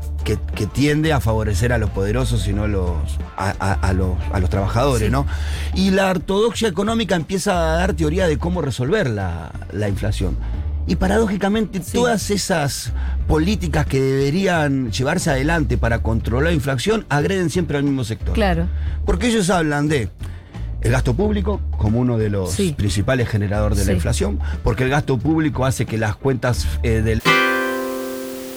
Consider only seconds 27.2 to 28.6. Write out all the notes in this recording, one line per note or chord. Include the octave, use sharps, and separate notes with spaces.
C4 F4 G4 B4 C5 D5